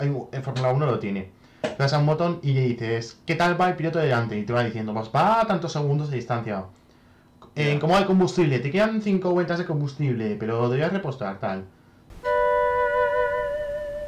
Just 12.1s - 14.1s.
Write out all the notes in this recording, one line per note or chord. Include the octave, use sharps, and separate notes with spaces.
B4 D5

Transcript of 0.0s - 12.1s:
en Fórmula 1 lo tiene. Le das a un botón y le dices, ¿qué tal va el piloto delante? Y te va diciendo, pues va a tantos segundos de distancia. Eh, ¿Cómo va el combustible? Te quedan 5 vueltas de combustible, pero deberías repostar, tal.